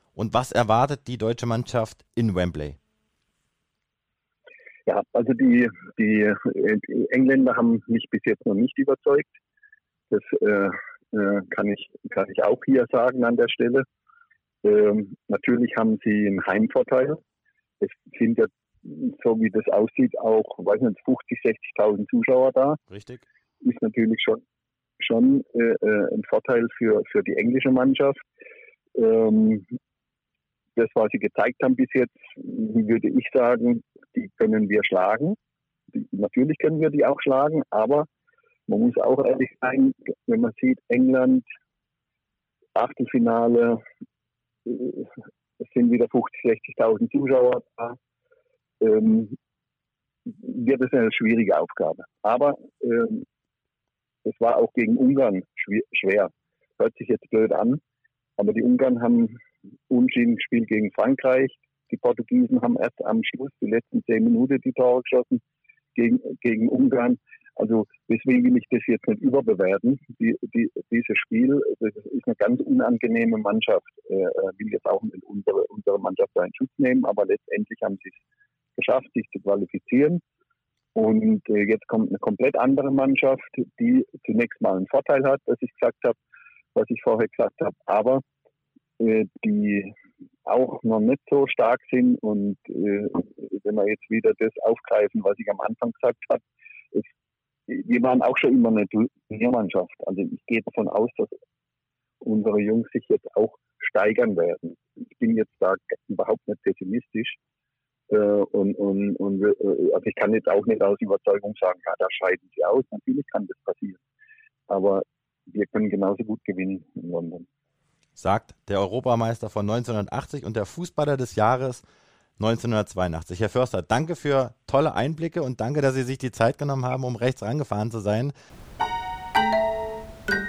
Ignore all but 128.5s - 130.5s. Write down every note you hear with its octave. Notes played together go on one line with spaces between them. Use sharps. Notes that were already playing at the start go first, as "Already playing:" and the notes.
F#5 A#5
A3 G5 A#5 G6 B6 F#7
E5
G3 F#6 G6 A#6